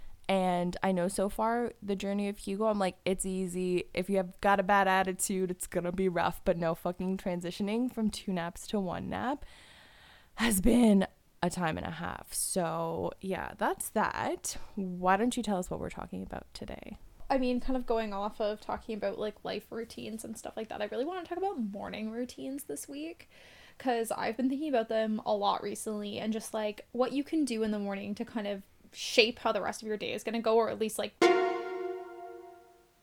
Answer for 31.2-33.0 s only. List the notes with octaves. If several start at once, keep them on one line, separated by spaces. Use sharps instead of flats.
F4 F#4 A#4 F5